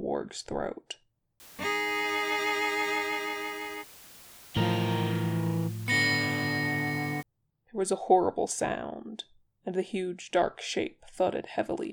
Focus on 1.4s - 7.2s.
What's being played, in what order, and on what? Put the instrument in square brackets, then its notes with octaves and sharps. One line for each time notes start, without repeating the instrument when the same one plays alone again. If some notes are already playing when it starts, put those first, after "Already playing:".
[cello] D#4 G#4
[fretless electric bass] A2 F3 [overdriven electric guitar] E3 A#4
[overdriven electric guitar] D3 B3 [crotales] A#6 C#7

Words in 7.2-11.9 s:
There was a horrible sound, and the huge dark shape thudded heavily